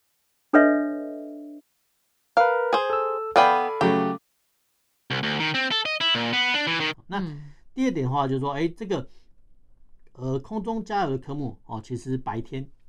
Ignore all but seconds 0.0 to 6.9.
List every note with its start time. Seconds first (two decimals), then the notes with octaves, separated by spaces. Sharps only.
0.53 D4 A4 B4 C#5 D#5 E5
2.37 A#4 B4 F5
2.73 G#4 C5
2.90 A4 E6
3.36 B3 A4 B4 D5 F5 G5 G#5 B5
3.81 C#3 F#3 A3 G4
5.10 C2
5.23 D2
5.40 D#3
5.54 C4
5.71 A4
5.86 D#5
6.01 E4
6.15 A#2
6.33 B3
6.54 D4
6.67 E3
6.80 D#3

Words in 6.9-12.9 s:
那第二点的话就是说，哎，这个呃空中加油的科目哦，其实白天